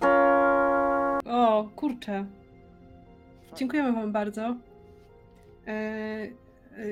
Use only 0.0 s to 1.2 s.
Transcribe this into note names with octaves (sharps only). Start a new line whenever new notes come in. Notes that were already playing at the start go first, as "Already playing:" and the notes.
C#4 F4 A#4 F5